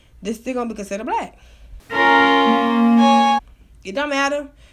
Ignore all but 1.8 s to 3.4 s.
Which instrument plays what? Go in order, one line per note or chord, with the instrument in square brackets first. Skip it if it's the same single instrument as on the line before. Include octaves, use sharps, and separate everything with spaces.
[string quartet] C#4 F4 [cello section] A#4
[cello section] A#3
[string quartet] C#5 G#5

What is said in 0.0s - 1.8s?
they're still gonna be considered black.